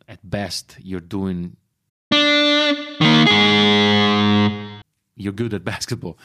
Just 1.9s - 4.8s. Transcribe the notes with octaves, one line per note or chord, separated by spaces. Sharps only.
D4
D#3 A#3
G#2 G#4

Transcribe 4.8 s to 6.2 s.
you're good at basketball,